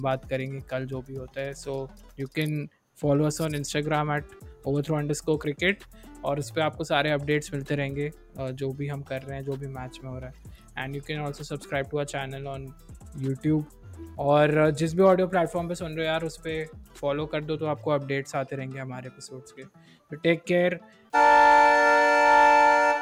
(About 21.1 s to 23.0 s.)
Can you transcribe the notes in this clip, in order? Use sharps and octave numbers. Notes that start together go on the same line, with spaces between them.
D4 A#4 F#5 A5